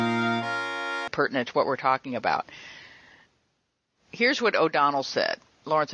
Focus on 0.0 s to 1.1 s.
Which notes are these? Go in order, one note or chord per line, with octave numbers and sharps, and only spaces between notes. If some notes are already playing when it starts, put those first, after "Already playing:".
Already playing: A#2 D#4 A#4 F5
C#4 F4 A#4 F5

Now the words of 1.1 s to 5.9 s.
pertinent to what we're talking about. Here's what O'Donnell said. Lawrence